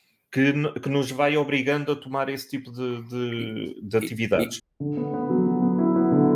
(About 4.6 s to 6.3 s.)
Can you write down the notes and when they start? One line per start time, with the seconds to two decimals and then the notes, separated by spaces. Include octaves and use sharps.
4.80 D3
4.97 B3
5.14 B3
5.30 F#3
5.46 F#3
5.62 B3
5.78 E4
5.96 B3
6.12 D3